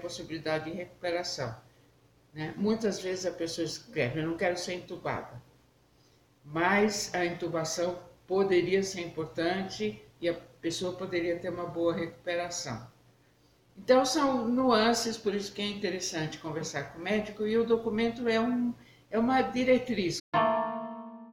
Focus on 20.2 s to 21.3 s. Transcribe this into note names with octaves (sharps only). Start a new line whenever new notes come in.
A3 A#3 F4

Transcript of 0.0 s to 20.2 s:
possibilidade de recuperação. Né? Muitas vezes a pessoa escreve: eu não quero ser entubada mas a intubação poderia ser importante e a pessoa poderia ter uma boa recuperação. Então são nuances, por isso que é interessante conversar com o médico e o documento é, um, é uma diretriz